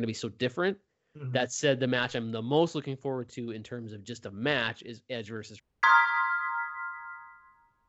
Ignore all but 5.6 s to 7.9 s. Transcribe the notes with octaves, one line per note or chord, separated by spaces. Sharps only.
A#5 C6 D#6 F6 G#6 B6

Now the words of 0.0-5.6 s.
going to be so different. Mhm. That said, the match I'm the most looking forward to in terms of just a match is Edge versus